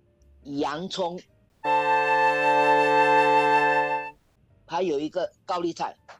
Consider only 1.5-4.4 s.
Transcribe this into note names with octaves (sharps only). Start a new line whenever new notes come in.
D3 C5 A5